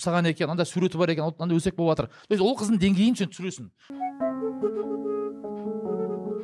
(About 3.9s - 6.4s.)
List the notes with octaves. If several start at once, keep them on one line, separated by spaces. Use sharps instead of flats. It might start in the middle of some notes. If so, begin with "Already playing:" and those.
Already playing: C#4
F#5
C4 E5
A4
A3 G#4
G#4
C#4
G#4
G#4
G#3
A3
F#3 G#4
A4
G#4
A3 G#4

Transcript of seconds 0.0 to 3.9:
тастаған екен анда суреті бар екен анда өсек болып жатыр. То есть ол қыздың деңгейін сен түсіресің.